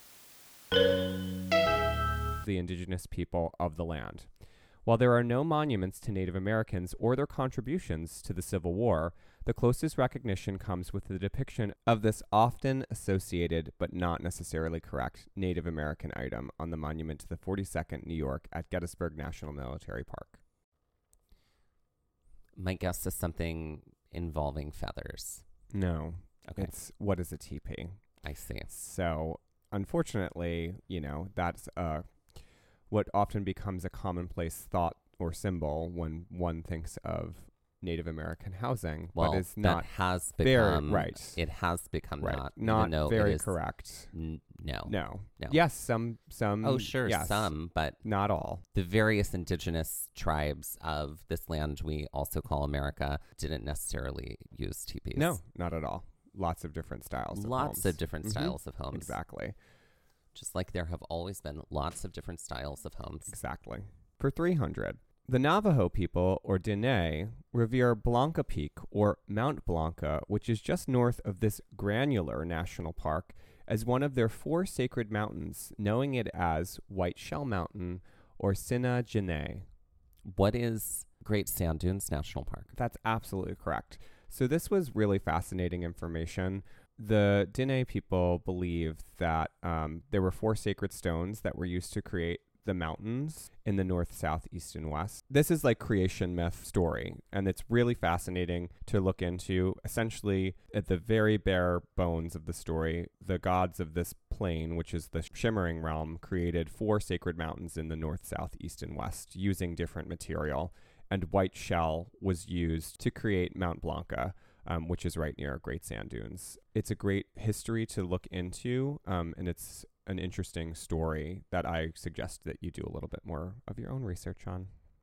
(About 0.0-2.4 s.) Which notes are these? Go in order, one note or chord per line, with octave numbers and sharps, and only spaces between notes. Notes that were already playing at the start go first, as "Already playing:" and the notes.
F#2 A#4 B4 C#5
E3 E5
D1 G#4 E6 G6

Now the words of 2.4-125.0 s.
the indigenous people of the land. While there are no monuments to Native Americans or their contributions to the Civil War, the closest recognition comes with the depiction of this often associated but not necessarily correct Native American item on the monument to the 42nd New York at Gettysburg National Military Park. My guess is something involving feathers. No, Okay. it's what is a teepee? I see. So, unfortunately, you know, that's uh, what often becomes a commonplace thought or symbol when one thinks of Native American housing, Well, but it's not that has very- become right. It has become right, not not even though it very correct. N- no. No. No. Yes, some some. Oh, sure, yes, some, but not all. the various indigenous tribes of this land we also call America didn't necessarily use teepees. No, not at all. Lots of different styles. Of Lots homes. of different Mhm. styles of homes. Exactly. Just like there have always been lots of different styles of homes. Exactly. For 300, the Navajo people, or Diné, revere Blanca Peak, or Mount Blanca, which is just north of this granular national park, as one of their four sacred mountains, knowing it as White Shell Mountain or Sisnaajiní. What is Great Sand Dunes National Park? That's absolutely correct. So this was really fascinating information. The Diné people believe that um, there were four sacred stones that were used to create the mountains in the north, south, east, and west. This is like creation myth story, and it's really fascinating to look into. Essentially, at the very bare bones of the story, the gods of this plane, which is the shimmering realm, created four sacred mountains in the north, south, east, and west using different material. And white shell was used to create Mount Blanca, um, which is right near Great Sand Dunes. It's a great history to look into, um, and it's an interesting story that I suggest that you do a little bit more of your own research on.